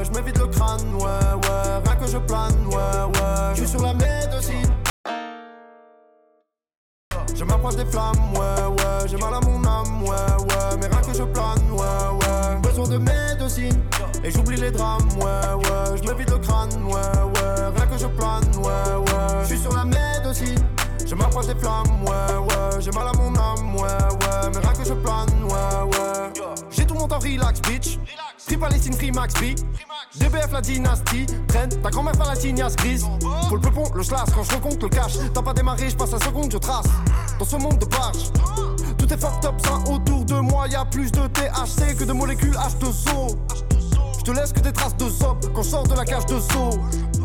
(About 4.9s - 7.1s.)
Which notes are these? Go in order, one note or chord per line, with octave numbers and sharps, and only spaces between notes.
A#3 D#4 A4